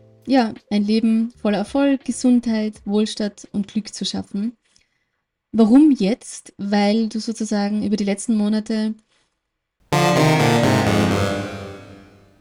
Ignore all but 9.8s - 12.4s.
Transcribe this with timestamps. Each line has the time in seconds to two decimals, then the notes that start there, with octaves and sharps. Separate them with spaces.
9.92 D3 F3
10.16 C3 D#3
10.40 A#2 D3
10.63 G#2 C3
10.87 F2 G#2
11.11 G2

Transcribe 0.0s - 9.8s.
ja, ein Leben voller Erfolg, Gesundheit, Wohlstand und Glück zu schaffen. Warum jetzt? Weil du sozusagen über die letzten Monate